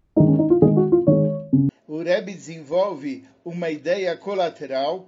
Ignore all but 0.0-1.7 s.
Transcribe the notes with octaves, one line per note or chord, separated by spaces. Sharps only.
D#3 G#3 D#4
C#4
D#4
F4
D#3 G#3 G#4
F#4
F4
D#3 G#3 C#5
C#3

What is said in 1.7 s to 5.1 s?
o Rebbe desenvolve uma ideia colateral.